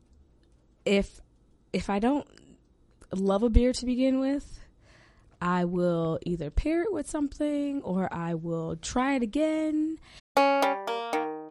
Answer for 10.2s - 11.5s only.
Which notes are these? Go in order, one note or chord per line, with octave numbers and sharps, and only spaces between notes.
C#4
G3
A#3
D#3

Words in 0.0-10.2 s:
If if I don't love a beer to begin with, I will either pair it with something or I will try it again